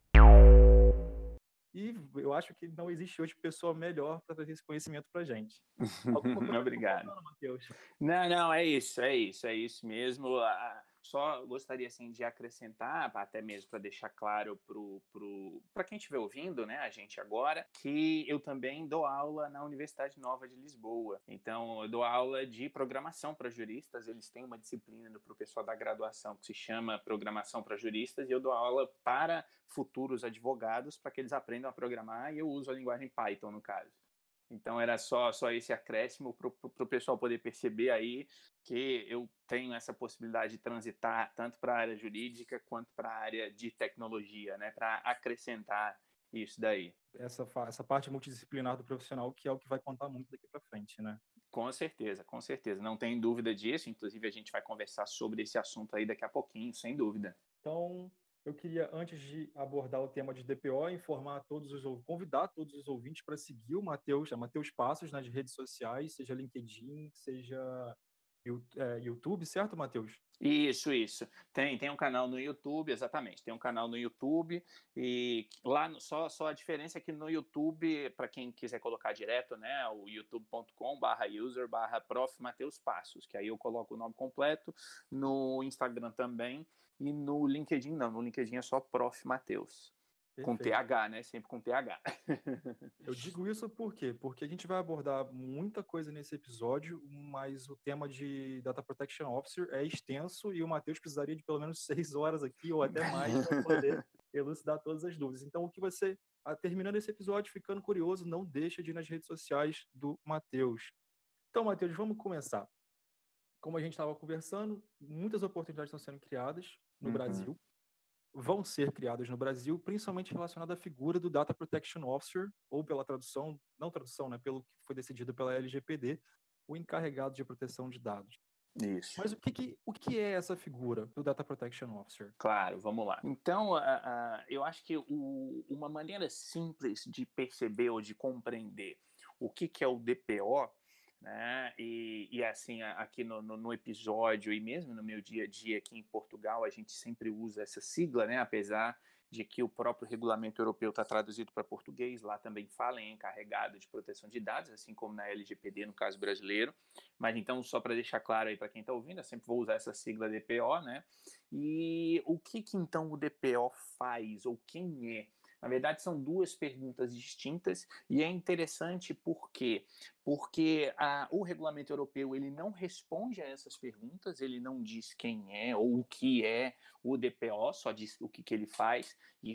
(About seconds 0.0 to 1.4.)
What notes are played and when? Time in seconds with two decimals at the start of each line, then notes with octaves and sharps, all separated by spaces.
0.15 A1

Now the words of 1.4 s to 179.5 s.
e eu acho que não existe hoje pessoa melhor para trazer esse conhecimento para a gente. Obrigado. Não, não, é isso, é isso, é isso mesmo. Só gostaria assim, de acrescentar, até mesmo para deixar claro para pro, pro, quem estiver ouvindo, né, a gente agora, que eu também dou aula na Universidade Nova de Lisboa. Então, eu dou aula de programação para juristas. Eles têm uma disciplina para o pessoal da graduação que se chama Programação para Juristas, e eu dou aula para futuros advogados para que eles aprendam a programar, e eu uso a linguagem Python, no caso. Então era só, só esse acréscimo para o pessoal poder perceber aí que eu tenho essa possibilidade de transitar tanto para a área jurídica quanto para a área de tecnologia, né? Para acrescentar isso daí. Essa, essa parte multidisciplinar do profissional que é o que vai contar muito daqui para frente, né? Com certeza, com certeza. Não tem dúvida disso. Inclusive, a gente vai conversar sobre esse assunto aí daqui a pouquinho, sem dúvida. Então, eu queria, antes de abordar o tema de DPO, informar todos os convidar todos os ouvintes para seguir o Matheus, a Matheus Passos nas redes sociais, seja LinkedIn, seja é, YouTube, certo, Matheus? Isso, isso. Tem, tem um canal no YouTube, exatamente. Tem um canal no YouTube e lá no, só, só a diferença é que no YouTube, para quem quiser colocar direto, né, o youtube.com/user barra prof Mateus Passos, que aí eu coloco o nome completo. No Instagram também e no LinkedIn não. No LinkedIn é só prof Mateus. Com TH, né? Sempre com TH. Eu digo isso por quê? Porque a gente vai abordar muita coisa nesse episódio, mas o tema de Data Protection Officer é extenso e o Matheus precisaria de pelo menos seis horas aqui ou até mais para poder elucidar todas as dúvidas. Então, o que você, terminando esse episódio, ficando curioso, não deixa de ir nas redes sociais do Matheus. Então, Matheus, vamos começar. Como a gente estava conversando, muitas oportunidades estão sendo criadas no uhum. Brasil vão ser criadas no Brasil, principalmente relacionada à figura do Data Protection Officer, ou pela tradução, não tradução, né, pelo que foi decidido pela LGPD, o encarregado de proteção de dados. Isso. Mas o que, que, o que é essa figura do Data Protection Officer? Claro, vamos lá. Então, uh, uh, eu acho que o, uma maneira simples de perceber ou de compreender o que, que é o DPO né? E, e assim, aqui no, no, no, episódio e mesmo no meu dia a dia aqui em Portugal, a gente sempre usa essa sigla, né? Apesar de que o próprio regulamento europeu está traduzido para português, lá também fala em encarregado de proteção de dados, assim como na LGPD, no caso brasileiro. Mas então, só para deixar claro aí para quem está ouvindo, eu sempre vou usar essa sigla DPO, né? E o que, que então o DPO faz, ou quem é? Na verdade, são duas perguntas distintas e é interessante porque porque a, o regulamento europeu ele não responde a essas perguntas, ele não diz quem é ou o que é o DPO, só diz o que, que ele faz, e